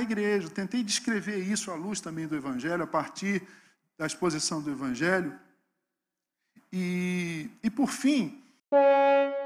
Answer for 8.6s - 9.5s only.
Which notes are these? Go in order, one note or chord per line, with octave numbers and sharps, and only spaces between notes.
C#4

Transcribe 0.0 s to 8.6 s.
igreja. Eu tentei descrever isso à luz também do Evangelho, a partir da exposição do Evangelho. E, e por fim,